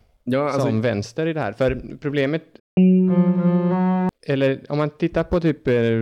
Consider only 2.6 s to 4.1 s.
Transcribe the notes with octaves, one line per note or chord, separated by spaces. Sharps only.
F#3
F3
F3
F#3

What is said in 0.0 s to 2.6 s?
Ja, alltså... Som vänster i det här. För problemet,